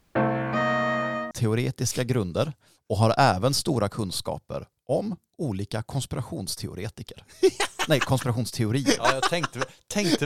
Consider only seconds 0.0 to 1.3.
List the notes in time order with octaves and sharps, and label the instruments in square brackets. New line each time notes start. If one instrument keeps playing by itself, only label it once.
[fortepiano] C2 A3 C4
[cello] A#3 D#5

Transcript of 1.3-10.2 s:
teoretiska grunder och har även stora kunskaper om olika konspirationsteoretiker. Nej, konspirationsteorier. Ja, jag tänkte, väl- tänkte